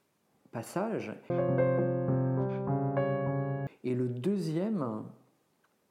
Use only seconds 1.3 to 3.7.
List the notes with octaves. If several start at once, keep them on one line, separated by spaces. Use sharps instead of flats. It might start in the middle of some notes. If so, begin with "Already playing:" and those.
Already playing: C3 F3 C5
C#5
C3
C5
F3 C5
C3
G3
C#3
G3 C#5
C#3